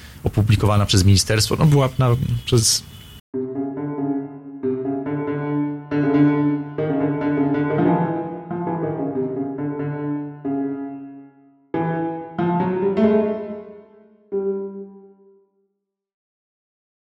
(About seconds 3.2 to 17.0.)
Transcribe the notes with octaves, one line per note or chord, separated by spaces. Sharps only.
C3
C#3
D3
C#3
C3
C#3
D3
D3
D3
C#3
D3
D#3
C#3
D3
D3
C#3
D3
D#3
F3
E3
F3
E3
D#3
C#3
C3
C#3
D3
D3
C#3
E3
F3
F#3
G3
A3
G#3
G3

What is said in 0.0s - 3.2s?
opublikowana przez ministerstwo, no była na, przez,